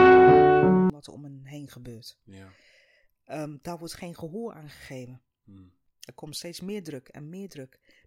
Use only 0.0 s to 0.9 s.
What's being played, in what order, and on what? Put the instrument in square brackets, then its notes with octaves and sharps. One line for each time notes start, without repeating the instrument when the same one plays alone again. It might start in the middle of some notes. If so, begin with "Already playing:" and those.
Already playing: [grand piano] F2 F#4
D3
F#3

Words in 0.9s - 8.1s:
wat er om hen heen gebeurt. ja. Ehm, daar wordt geen gehoor aan gegeven. Hm. Er komt steeds meer druk en meer druk.